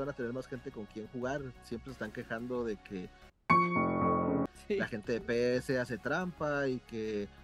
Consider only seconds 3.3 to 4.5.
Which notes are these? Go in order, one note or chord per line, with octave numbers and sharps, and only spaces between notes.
F3 C#6 C#7
F1
F2
C#3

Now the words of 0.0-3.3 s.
van a tener más gente con quien jugar. Siempre se están quejando de que